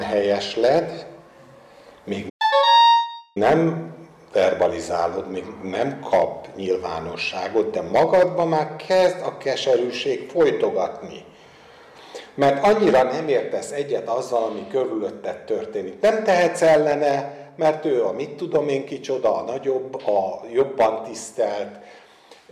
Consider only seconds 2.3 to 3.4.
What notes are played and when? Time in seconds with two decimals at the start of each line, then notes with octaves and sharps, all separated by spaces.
2.41 A5
2.52 C#5
2.63 A#5